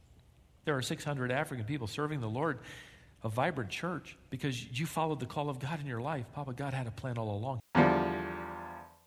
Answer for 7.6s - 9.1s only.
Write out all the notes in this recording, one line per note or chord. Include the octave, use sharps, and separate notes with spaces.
E2 D3 F3 G3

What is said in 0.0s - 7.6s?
there are 600 African people serving the Lord, a vibrant church, because you followed the call of God in your life. Papa, God had a plan all along.